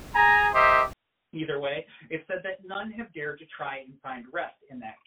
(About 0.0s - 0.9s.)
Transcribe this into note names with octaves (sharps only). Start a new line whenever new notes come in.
G#4 G#5 A#5
G4 A#4 C5 D#5 E5